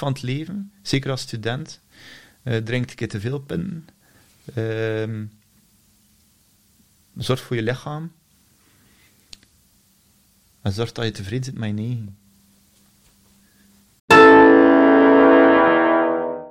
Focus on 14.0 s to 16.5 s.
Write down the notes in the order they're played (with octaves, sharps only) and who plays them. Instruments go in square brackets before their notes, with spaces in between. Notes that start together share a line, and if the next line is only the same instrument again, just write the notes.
[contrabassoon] A1 [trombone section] E2 D#3 E3 [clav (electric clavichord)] A4 [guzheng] A5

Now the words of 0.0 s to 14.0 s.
van het leven, zeker als student. eh drinkt een keer te veel pinten. Ehm, zorg voor je lichaam. En zorg dat je tevreden zit met je eigen.